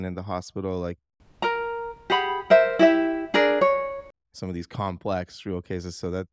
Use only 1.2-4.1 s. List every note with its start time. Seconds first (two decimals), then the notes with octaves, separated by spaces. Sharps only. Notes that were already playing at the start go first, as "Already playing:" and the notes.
1.42 A#4 A#5
2.10 G4 G#4 F#5 B5
2.50 A#4 C5 E5
2.79 E4 G4 E5
3.34 D4 G#4 A#4 D5
3.61 C#5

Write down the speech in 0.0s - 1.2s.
in the hospital, like